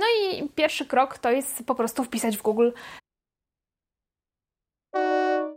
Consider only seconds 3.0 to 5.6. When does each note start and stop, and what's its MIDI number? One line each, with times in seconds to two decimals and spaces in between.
4.95 5.52 63
4.95 5.43 66
4.95 5.52 74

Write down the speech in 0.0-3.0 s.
No i pierwszy krok to jest po prostu wpisać w Google